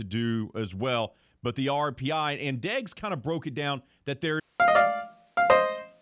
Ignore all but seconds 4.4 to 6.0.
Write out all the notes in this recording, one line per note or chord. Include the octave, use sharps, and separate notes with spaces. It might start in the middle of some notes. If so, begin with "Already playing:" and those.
F5
D#5
D5 F5
F5
C5 D#5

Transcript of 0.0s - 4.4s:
do as well but the RPI. And Deggs kind of broke it down that there